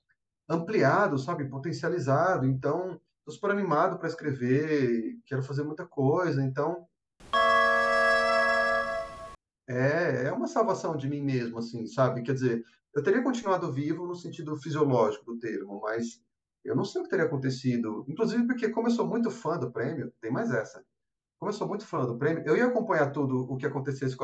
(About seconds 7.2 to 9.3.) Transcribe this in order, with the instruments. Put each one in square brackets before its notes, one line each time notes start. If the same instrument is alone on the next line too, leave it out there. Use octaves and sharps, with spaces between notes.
[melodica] A#3 C#5 [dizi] E5 [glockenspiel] C#6